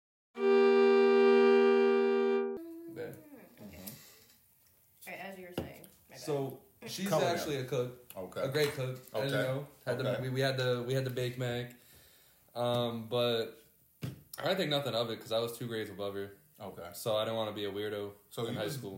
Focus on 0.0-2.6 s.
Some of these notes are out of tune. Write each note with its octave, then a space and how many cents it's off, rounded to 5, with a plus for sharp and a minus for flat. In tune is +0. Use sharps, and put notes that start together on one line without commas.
A#3 +35 G4 +10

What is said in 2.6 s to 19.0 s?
Yeah. Okay. Alright, as you were saying. So she's Culinary. actually a cook. Okay. a great cook, as you know. Had Okay. the, we, we had the we had the Bake Mac, um, but I didn't think nothing of it because I was two grades above her, Okay. so I didn't want to be a weirdo So in high school.